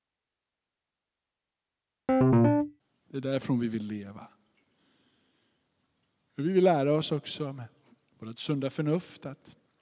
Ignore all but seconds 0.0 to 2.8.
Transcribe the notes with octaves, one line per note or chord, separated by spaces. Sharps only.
C4
C3
A#2
D4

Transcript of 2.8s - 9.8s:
Det är därifrån vi vill leva. Vi vill lära oss också med vårt sunda förnuft att